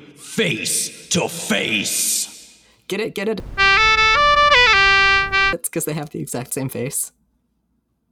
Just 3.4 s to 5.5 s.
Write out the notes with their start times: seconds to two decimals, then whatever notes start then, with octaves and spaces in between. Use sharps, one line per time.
3.58 G4
3.78 A4
3.97 A4
4.16 D5
4.36 D5
4.50 D5
4.54 B4
4.67 A4
4.74 G4
5.32 G4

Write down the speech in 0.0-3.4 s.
face to face. Get it, get it?